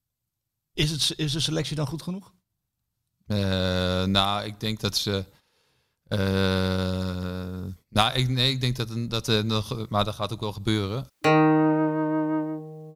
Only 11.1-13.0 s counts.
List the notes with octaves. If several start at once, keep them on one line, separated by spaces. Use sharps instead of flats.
D#3 D#4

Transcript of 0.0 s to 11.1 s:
Is, het, is de selectie dan goed genoeg? Eh, nou, ik denk dat ze. eh, nou, ik, nee, ik denk dat, dat er nog. Maar dat gaat ook wel gebeuren.